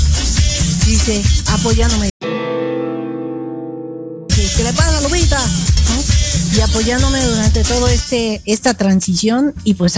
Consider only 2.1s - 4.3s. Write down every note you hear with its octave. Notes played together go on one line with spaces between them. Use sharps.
C3 D#3 E3 A3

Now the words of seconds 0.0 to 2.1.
apoyándome,